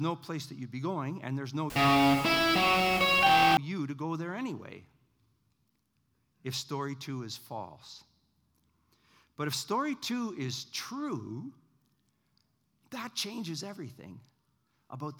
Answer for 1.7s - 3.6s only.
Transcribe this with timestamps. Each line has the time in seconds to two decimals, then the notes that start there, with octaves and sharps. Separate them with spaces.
1.76 C#3
2.25 E4
2.55 F#3
3.01 C#5
3.23 E3 G5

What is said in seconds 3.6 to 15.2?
you to go there anyway if story two is false. But if story two is true, that changes everything about